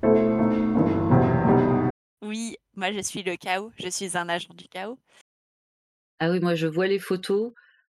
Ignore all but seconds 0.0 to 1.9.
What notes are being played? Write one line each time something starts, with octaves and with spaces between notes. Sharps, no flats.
B2 A3 E4 A4 C5
B2 A3 D#4
G1 G2 E3
F#1 E2 C3 F#3
B1 B2 G3 D#4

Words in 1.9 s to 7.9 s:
Oui, moi, je suis le chaos. Je suis un agent du chaos. Ah oui, moi, je vois les photos.